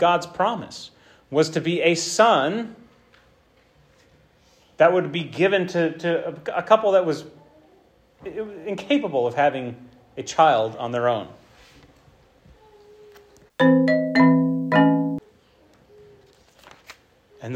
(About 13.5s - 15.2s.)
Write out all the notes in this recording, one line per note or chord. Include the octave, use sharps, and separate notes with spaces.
E3 C4 C5
D#5
E3 C4 E5
E3 A3 C#4 D#5